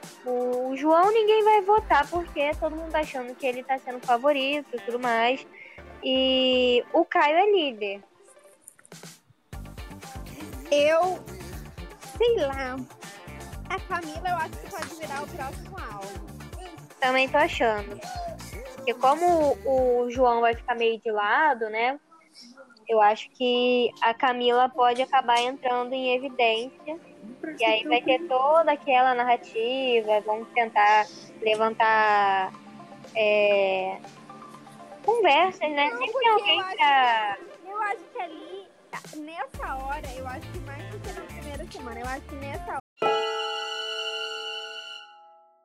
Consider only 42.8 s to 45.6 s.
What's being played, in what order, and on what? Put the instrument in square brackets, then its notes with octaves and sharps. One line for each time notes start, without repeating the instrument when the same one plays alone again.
[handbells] A4 [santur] E5 G#5 [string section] F6 F#6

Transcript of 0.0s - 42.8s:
O João ninguém vai votar porque todo mundo tá achando que ele tá sendo favorito e tudo mais. E o Caio é líder. Eu, sei lá. A Camila eu acho que pode virar o próximo alvo. Também tô achando. Porque como o João vai ficar meio de lado, né? Eu acho que a Camila pode acabar entrando em evidência. E aí vai ter toda aquela narrativa, vamos tentar levantar é, conversas, né? Não, Sempre tem alguém pra. Eu acho que ali, nessa hora, eu acho que mais do que na primeira semana, eu acho que nessa